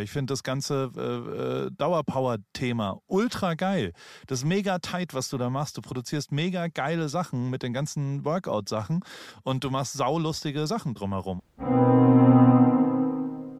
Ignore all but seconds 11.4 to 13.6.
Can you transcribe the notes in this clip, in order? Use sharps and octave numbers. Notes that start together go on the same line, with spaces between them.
B2 D#3 B3 C4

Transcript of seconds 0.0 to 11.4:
Ich finde das ganze äh, äh, Dauerpower-Thema ultra geil. Das ist mega tight, was du da machst. Du produzierst mega geile Sachen mit den ganzen Workout-Sachen und du machst saulustige Sachen drumherum.